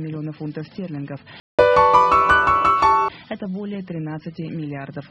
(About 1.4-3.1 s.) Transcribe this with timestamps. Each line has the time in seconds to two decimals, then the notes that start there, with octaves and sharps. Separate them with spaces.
1.59 B4 D5
1.76 A5 C#6
1.94 B5 D6
2.12 C#6 E6
2.29 D6 F#6
2.47 C#6 E6
2.65 C#6 E6
2.82 A5 C#6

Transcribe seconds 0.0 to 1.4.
миллиона фунтов стерлингов.